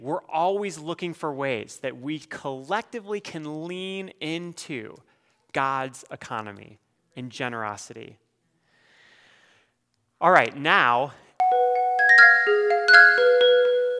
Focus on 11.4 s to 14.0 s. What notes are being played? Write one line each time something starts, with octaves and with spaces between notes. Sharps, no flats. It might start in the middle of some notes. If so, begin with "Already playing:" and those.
Already playing: F#5
B4
F#5
F5 G#6
A#6
F5 F6 G#6
G#4
F5
F#6
F5 F6 G#6
B4
B4
B4